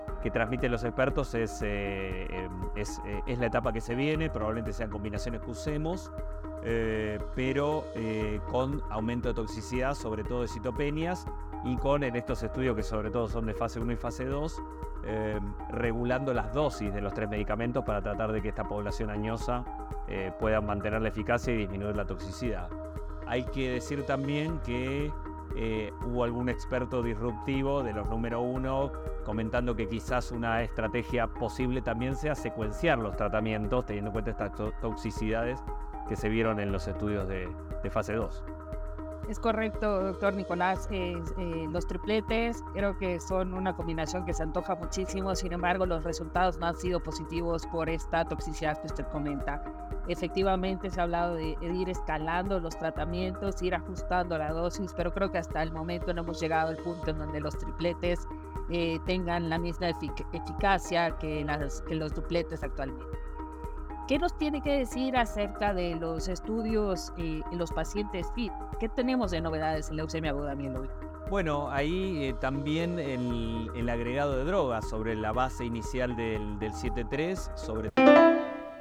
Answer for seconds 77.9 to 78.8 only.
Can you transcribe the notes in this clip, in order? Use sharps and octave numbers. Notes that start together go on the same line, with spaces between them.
C4
D4
E4